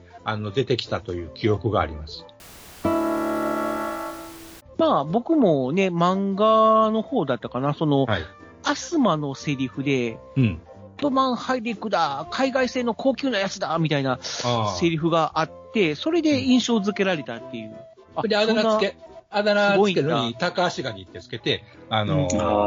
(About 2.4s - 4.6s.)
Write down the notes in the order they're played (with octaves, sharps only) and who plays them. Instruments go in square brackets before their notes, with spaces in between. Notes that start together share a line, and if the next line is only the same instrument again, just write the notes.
[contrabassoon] D2 [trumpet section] C#4 D4 E5 [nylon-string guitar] E4 [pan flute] D#5